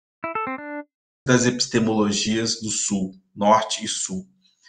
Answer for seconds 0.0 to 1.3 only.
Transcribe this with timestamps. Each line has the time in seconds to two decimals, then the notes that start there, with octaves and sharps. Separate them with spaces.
0.24 E4
0.35 A4
0.47 C4
0.58 D4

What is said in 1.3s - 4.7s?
das Epistemologias do Sul, Norte e Sul.